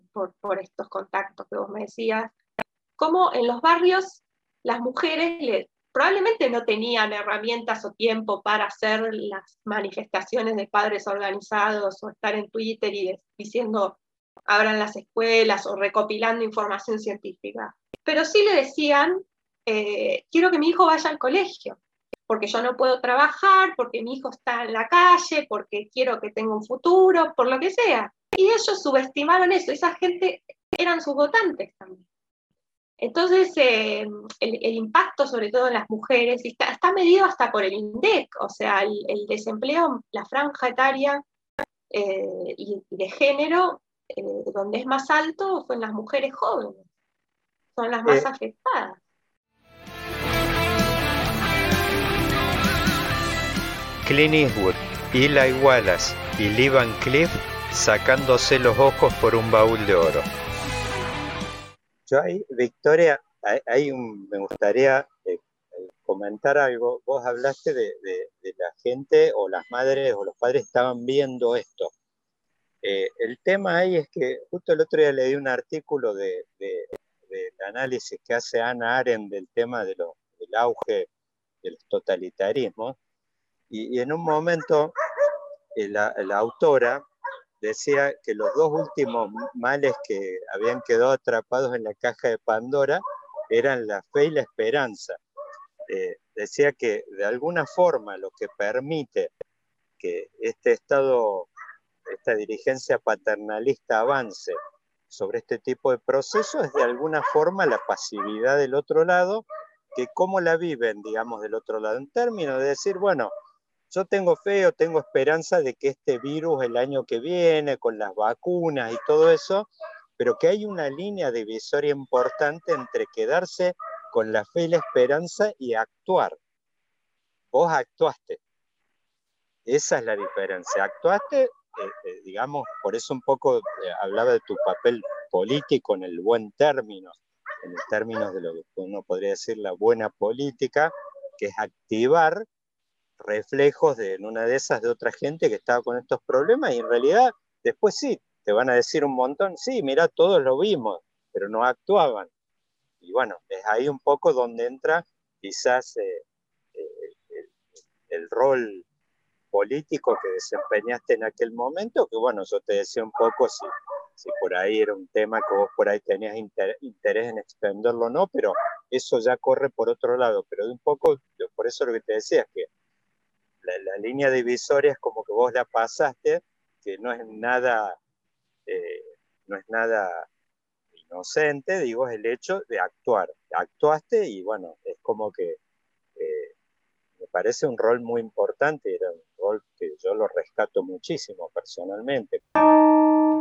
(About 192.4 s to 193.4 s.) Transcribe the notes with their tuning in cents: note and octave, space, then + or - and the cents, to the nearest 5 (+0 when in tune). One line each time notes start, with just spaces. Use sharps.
D#4 +0 A5 -5 D6 +0